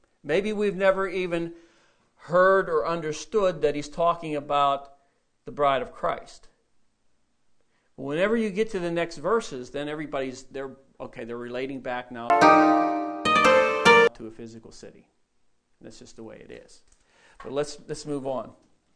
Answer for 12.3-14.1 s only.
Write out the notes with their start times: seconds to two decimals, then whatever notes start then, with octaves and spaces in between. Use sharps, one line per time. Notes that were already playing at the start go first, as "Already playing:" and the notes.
Already playing: D4 F4 A4
12.41 D#4 G4
13.25 D#5
13.35 D5
13.44 A4 C5
13.85 A#4 D5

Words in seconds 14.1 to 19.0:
to a physical city. That's just the way it is. But let's, let's move on.